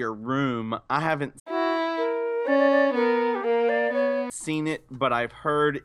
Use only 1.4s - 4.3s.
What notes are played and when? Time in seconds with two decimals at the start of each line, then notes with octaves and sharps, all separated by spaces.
1.49 E4 F#4
1.97 A#4
2.46 C#4 D5
2.58 D5
2.71 D5
2.95 B3 A#4
3.35 G4
3.44 A#3 A#4
3.69 D5
3.93 B3 C#5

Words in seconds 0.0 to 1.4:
year, Room. I haven't